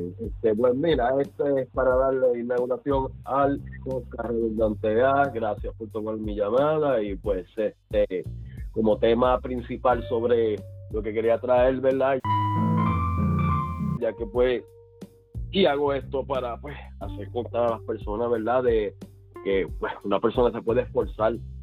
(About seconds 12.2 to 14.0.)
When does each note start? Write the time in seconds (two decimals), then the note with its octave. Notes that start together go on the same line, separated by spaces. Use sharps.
12.25 G#2 B5
12.56 E3 A3
12.77 C6
12.86 F2 D6
13.17 D3 F3 G#3
13.39 D6
13.49 E2 C6
13.80 D3 F3 G#3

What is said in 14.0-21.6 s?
Ya que pues y hago esto para pues hacer contar a las personas, ¿verdad? De que pues una persona se puede esforzar